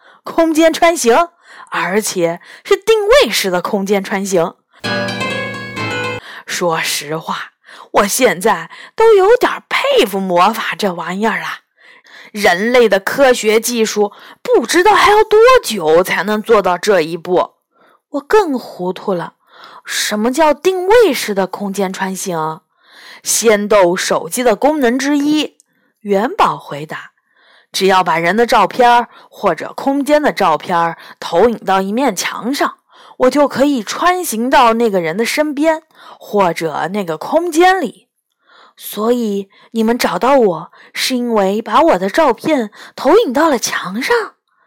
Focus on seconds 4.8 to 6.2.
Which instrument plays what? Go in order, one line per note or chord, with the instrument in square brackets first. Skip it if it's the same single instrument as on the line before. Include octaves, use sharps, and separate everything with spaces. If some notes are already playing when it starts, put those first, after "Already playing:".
[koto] A#2 G3 B3 G#5
G5
C5
C#5
C#5
A2 E3 A3 C#4 C5
B4
C5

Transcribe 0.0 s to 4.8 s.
空间穿行，而且是定位式的空间穿行。